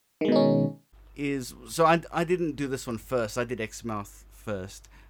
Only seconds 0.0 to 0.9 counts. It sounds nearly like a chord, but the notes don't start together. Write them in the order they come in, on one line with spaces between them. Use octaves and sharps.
D#3 G#3 B2 D#4 C#4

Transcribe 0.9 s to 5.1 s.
is. So I, I didn't do this one first. I did Exmouth first,